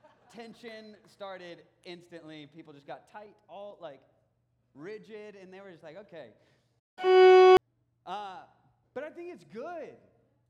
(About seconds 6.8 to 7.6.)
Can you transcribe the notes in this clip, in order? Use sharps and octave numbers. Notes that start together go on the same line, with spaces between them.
F#4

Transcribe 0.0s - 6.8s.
tension started instantly. People just got tight, all like rigid, and they were just like, "Okay."